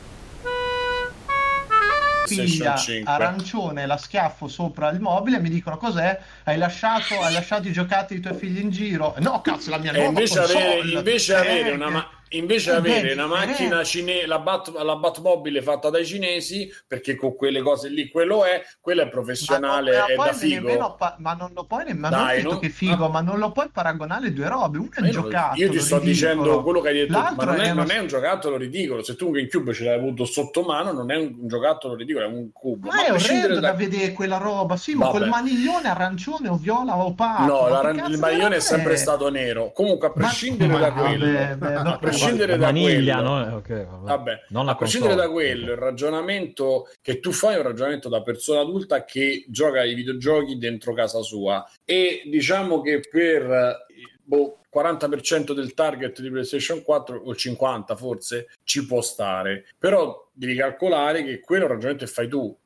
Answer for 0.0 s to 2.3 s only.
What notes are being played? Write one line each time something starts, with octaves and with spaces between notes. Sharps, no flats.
B4
C#5
A4
G#4
D5
D5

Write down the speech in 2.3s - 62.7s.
figlia 5. arancione e la schiaffo sopra il mobile mi dicono cos'è? Hai lasciato, hai lasciato i giocattoli dei tuoi figli in giro? No, cazzo, la mia E nuova invece console! avere, invece Eh, avere una, ma- invece eh, avere beh, una macchina cinese, la, Bat, la Batmobile fatta dai cinesi, perché con quelle cose lì quello è, quello è professionale, ma non, è ma da figo. pa- ma non lo puoi nemmeno Dai, non- che figo, ah. ma non lo puoi paragonare le due robe. Uno è Ma un giocattolo. Io ti sto ridicolo. dicendo quello che hai detto, tu, ma L'altro non è, è non è un giocattolo ridicolo. Se tu un GameCube ce l'hai avuto sotto mano, non è un giocattolo ridicolo, è un cubo. Ma è a prescindere orrendo da... da- vedere quella roba, sì, ma Vabbè. quel maniglione arancione o viola o opaco. No, ma il maglione è sempre stato nero. Comunque, a Ma- prescindere ma da quello, no, prescindere da Maniglia, quello, no? Eh, ok, vabbè. Vabbè, a prescindere da quello, il ragionamento che tu fai è un ragionamento da persona adulta che gioca ai videogiochi dentro casa sua e diciamo che per boh, 40% del target di PlayStation 4 o il 50 forse ci può stare, però devi calcolare che quello ragionamento che fai tu.